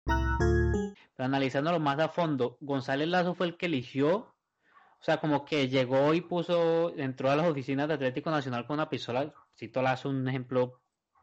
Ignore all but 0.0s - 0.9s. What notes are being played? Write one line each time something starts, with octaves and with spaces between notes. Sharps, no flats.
C2 A2 E4 A#5 E6 F#6
D2 A2 F4 A4 G#6
G3 G#4